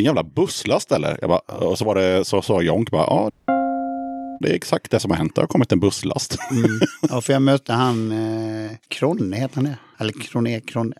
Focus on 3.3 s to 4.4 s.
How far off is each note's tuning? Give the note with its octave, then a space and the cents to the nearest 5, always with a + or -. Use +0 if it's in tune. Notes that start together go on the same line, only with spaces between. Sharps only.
C4 +35 F5 +0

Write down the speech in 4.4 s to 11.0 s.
det är exakt det som har hänt. Det har kommit en busslast. Ja, för jag mötte han, eh, Kronne heter han det? Eller Kronne, Kronne,